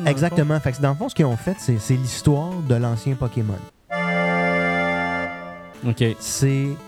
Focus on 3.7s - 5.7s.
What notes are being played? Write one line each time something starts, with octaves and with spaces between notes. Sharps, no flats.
F2 F3 D5 F5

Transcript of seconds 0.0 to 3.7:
Exactement. Fait que dans le fond, ce qu'ils ont fait, c'est l'histoire de l'ancien Pokémon.